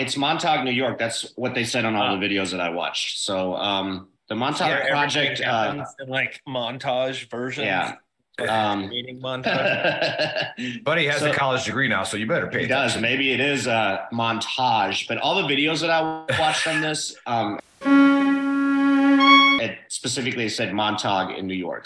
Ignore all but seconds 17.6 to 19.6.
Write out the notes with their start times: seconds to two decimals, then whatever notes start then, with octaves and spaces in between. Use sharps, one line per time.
17.83 C#4
18.36 C#4
19.20 C#6